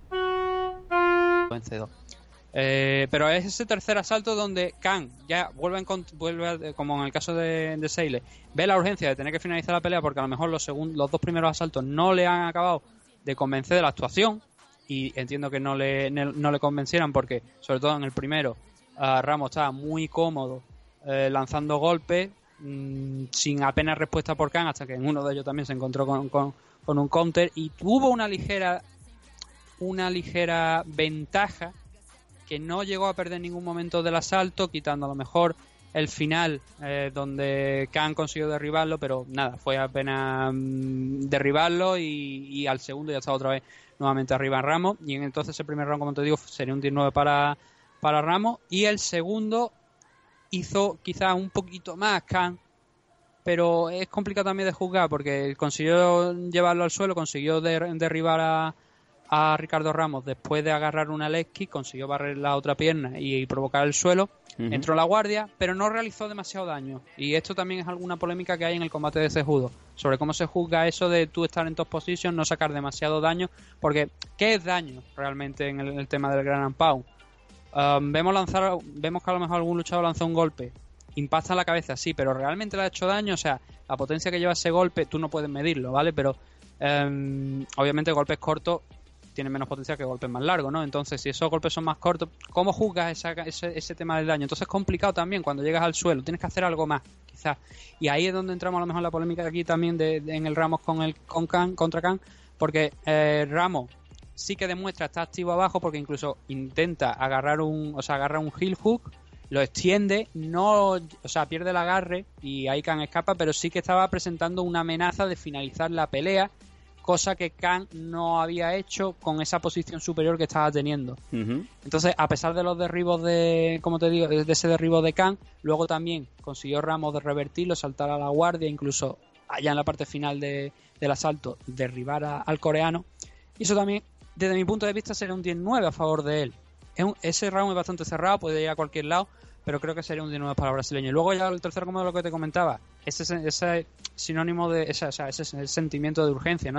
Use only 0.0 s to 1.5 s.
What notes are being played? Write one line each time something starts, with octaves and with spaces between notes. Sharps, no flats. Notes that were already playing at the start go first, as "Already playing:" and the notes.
F#4
F4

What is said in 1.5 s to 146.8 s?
vencedor. Eh, pero es ese tercer asalto donde Khan ya vuelve, vuelve como en el caso de, de Seile, ve la urgencia de tener que finalizar la pelea porque a lo mejor los, los dos primeros asaltos no le han acabado de convencer de la actuación y entiendo que no le, no le convencieran porque, sobre todo en el primero, Ramos estaba muy cómodo eh, lanzando golpes mm, sin apenas respuesta por Khan hasta que en uno de ellos también se encontró con, con, con un counter y tuvo una ligera una ligera ventaja que no llegó a perder ningún momento del asalto, quitando a lo mejor el final eh, donde Khan consiguió derribarlo, pero nada, fue apenas mm, derribarlo y, al segundo ya estaba otra vez nuevamente arriba en Ramos. Y entonces el primer round, como te digo, sería un 19 para, para Ramos. Y el segundo hizo quizás un poquito más Khan, pero es complicado también de juzgar porque consiguió llevarlo al suelo, consiguió derribar a a Ricardo Ramos después de agarrar una Lesky, consiguió barrer la otra pierna y, provocar el suelo. Entró la guardia, pero no realizó demasiado daño. Y esto también es alguna polémica que hay en el combate de Cejudo. Sobre cómo se juzga eso de tú estar en top position, no sacar demasiado daño. Porque, ¿qué es daño realmente en el, tema del Gran Pound? Um, vemos, lanzar, vemos que a lo mejor algún luchador lanzó un golpe. Impacta en la cabeza, sí, pero realmente le ha hecho daño. O sea, la potencia que lleva ese golpe, tú no puedes medirlo, ¿vale? Pero um, obviamente golpes cortos tiene menos potencia que golpes más largos, ¿no? Entonces, si esos golpes son más cortos, ¿cómo juzgas ese, ese, tema del daño? Entonces es complicado también cuando llegas al suelo, tienes que hacer algo más, quizás. Y ahí es donde entramos a lo mejor la polémica aquí también de, en el Ramos con el con contra Khan, porque eh, Ramos sí que demuestra estar activo abajo porque incluso intenta agarrar un, o sea, agarra un heel hook, lo extiende, no, o sea, pierde el agarre y ahí Khan escapa, pero sí que estaba presentando una amenaza de finalizar la pelea cosa que Khan no había hecho con esa posición superior que estaba teniendo. Entonces, a pesar de los derribos de, como te digo, de ese derribo de Khan, luego también consiguió Ramos de revertirlo, saltar a la guardia, incluso allá en la parte final del asalto, derribar al coreano. Y eso también, desde mi punto de vista, sería un 10-9 a favor de él. ese round es bastante cerrado, puede ir a cualquier lado, pero creo que sería un 19 para brasileño. Y luego ya el tercer como lo que te comentaba, ese, ese sinónimo de ese, ese sentimiento de urgencia, ¿no?